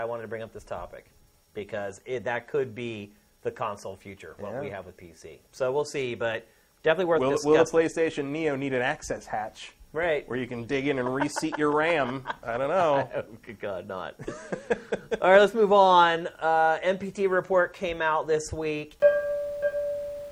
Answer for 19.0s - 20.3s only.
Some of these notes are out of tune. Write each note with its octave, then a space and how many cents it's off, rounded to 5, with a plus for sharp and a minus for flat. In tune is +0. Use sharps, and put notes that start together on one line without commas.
D5 -20
D5 -25